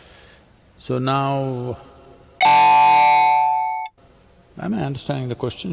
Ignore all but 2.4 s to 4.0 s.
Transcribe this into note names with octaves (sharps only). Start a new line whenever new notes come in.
F#5 A5